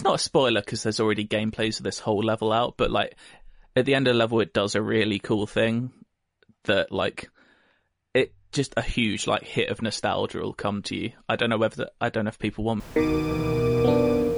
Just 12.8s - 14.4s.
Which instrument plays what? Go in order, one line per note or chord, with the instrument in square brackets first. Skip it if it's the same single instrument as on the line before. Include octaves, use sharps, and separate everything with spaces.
[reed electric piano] C#2 A#4 [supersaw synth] B2 D6 D#7 [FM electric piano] D#3
[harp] D#2 E3
[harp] A#1 F2 [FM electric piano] B3 D4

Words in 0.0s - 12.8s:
not a spoiler because there's already gameplays of this whole level out, but like at the end of the level, it does a really cool thing that like it just a huge like hit of nostalgia will come to you. I don't know whether the, I don't know if people want